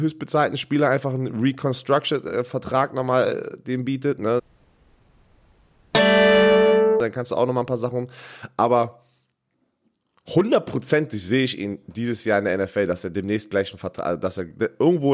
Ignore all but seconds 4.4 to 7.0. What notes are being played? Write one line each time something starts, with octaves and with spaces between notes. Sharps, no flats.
G3 A3 D5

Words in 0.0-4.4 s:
höchst bezahlten Spieler einfach einen Reconstruction-Vertrag nochmal äh, dem bietet, ne,